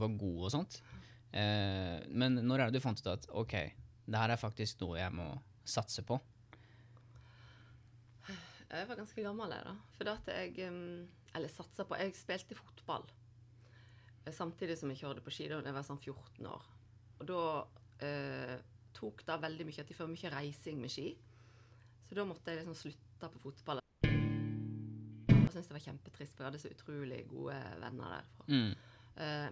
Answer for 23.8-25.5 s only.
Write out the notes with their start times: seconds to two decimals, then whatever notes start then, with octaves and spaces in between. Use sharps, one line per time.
24.04 A2 D3
25.29 A#2 D3 G3 A3